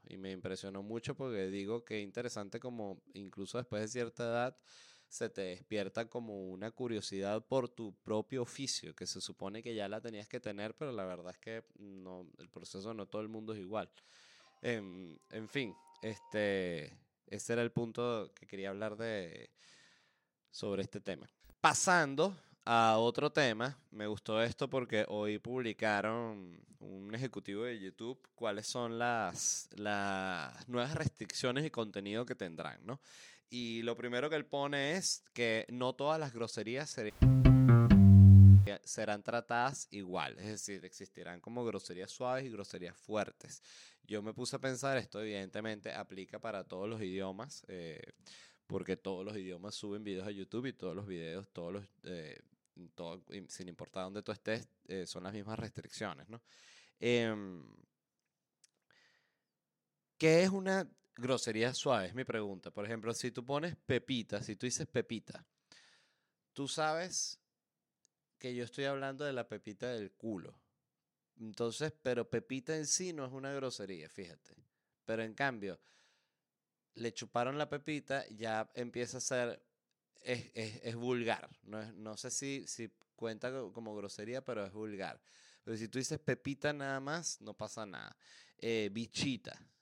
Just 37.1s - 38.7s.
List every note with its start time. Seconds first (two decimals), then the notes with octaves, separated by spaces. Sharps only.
37.22 C3
37.45 C3
37.68 A#2
37.90 G2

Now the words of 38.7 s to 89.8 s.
serán tratadas igual, es decir, existirán como groserías suaves y groserías fuertes. Yo me puse a pensar, esto evidentemente aplica para todos los idiomas, eh, porque todos los idiomas suben videos a YouTube y todos los videos, todos los... Eh, sin importar dónde tú estés, eh, son las mismas restricciones, ¿no? Em, ¿Qué es una grosería suave? Es mi pregunta. Por ejemplo, si tú pones pepita, si tú dices pepita, tú sabes que yo estoy hablando de la pepita del culo. Entonces, pero pepita en sí no es una grosería, fíjate. Pero en cambio, le chuparon la pepita, ya empieza a ser es, es, vulgar. No, no sé si, si cuenta como grosería, pero es vulgar. Pero si tú dices pepita nada más, no pasa nada. Eh, bichita.